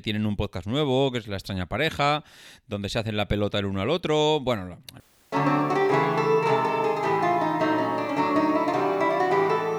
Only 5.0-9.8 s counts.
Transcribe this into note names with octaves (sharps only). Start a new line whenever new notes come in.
D3 F#3 A3 C#4
C4
F#4
G4
C#3 E3 A3 G#4
A4
A#4
C3 D#3 G#3 A4
A4
G#4
G#4
A2 E3 G#3 G4
F4
D#4
A#2 F#3 A3 D#4
C#4
D4
C#4
A2 F#3 A3 D4
D#4
E4
F4
C3 E3 G3 F#4
E4
F4
F#4
A2 E3 G#3 G4
A4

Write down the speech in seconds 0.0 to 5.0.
tienen un podcast nuevo, que es La extraña pareja, donde se hacen la pelota el uno al otro, bueno,